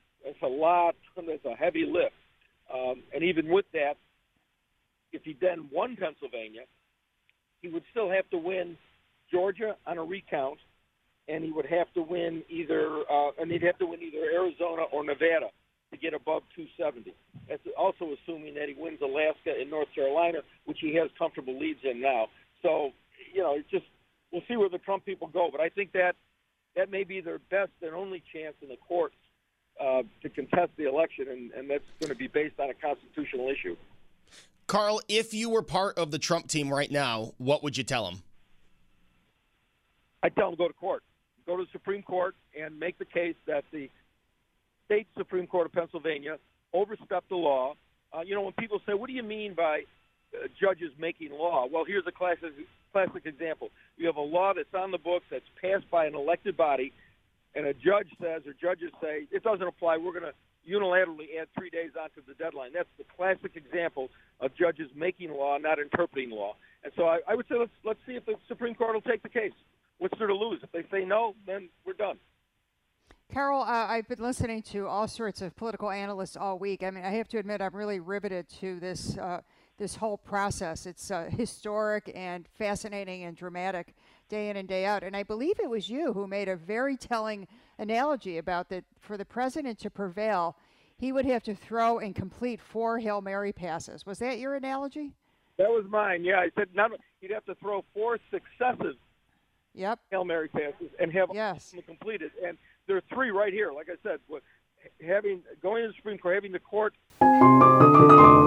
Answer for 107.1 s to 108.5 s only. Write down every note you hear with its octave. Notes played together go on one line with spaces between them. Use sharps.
C4 G#5
C3 C6
C4 D6
D3 D#6
D6
D3
D#6
F1 C6
D6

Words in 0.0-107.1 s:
That's a lot. That's a heavy lift. Um, and even with that, if he then won Pennsylvania, he would still have to win Georgia on a recount, and he would have to win either, uh, and he'd have to win either Arizona or Nevada to get above 270. That's also assuming that he wins Alaska and North Carolina, which he has comfortable leads in now. So, you know, it's just we'll see where the Trump people go. But I think that that may be their best and only chance in the courts uh, to contest the election, and, and that's going to be based on a constitutional issue. Carl, if you were part of the Trump team right now, what would you tell him? I tell him to go to court, go to the Supreme Court, and make the case that the state Supreme Court of Pennsylvania overstepped the law. Uh, you know, when people say, "What do you mean by uh, judges making law?" Well, here's a classic classic example. You have a law that's on the books that's passed by an elected body, and a judge says, or judges say, it doesn't apply. We're going to unilaterally add three days onto the deadline. That's the classic example of judges making law, not interpreting law. And so I, I would say let's let's see if the Supreme Court will take the case. What's there to lose? If they say no, then we're done. Carl, uh, I've been listening to all sorts of political analysts all week. I mean, I have to admit, I'm really riveted to this uh, this whole process. It's uh, historic and fascinating and dramatic day in and day out. And I believe it was you who made a very telling analogy about that for the president to prevail, he would have to throw and complete four Hail Mary passes. Was that your analogy? That was mine. Yeah, I said not, he'd have to throw four successive yep. Hail Mary passes and have yes. them completed. And there are three right here. Like I said, having going to the Supreme Court, having the court